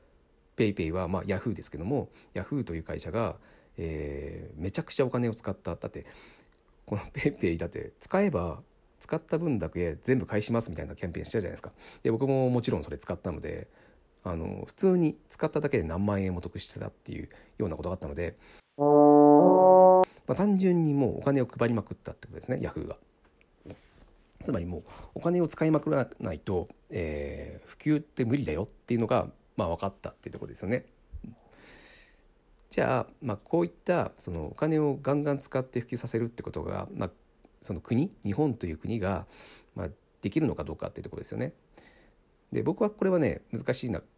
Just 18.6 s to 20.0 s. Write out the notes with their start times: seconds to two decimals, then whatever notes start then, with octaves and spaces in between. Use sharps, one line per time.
18.80 D3
19.41 F#3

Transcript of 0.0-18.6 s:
ペイペイはまあヤフーですけどもヤフーという会社が、えー、めちゃくちゃお金を使っただってこのペイペイだって使えば使った分だけ全部返しますみたいなキャンペーンしたじゃないですか。で僕ももちろんそれ使ったのであの普通に使っただけで何万円も得してたっていうようなことがあったので、